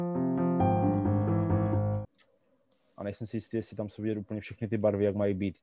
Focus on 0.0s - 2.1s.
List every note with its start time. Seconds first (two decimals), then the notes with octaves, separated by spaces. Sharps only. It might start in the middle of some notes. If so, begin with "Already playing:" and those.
Already playing: F3
0.15 C3
0.37 F3
0.60 G#1 G5
0.82 G2
1.05 G#1
1.27 E3
1.50 G#1
1.73 G#1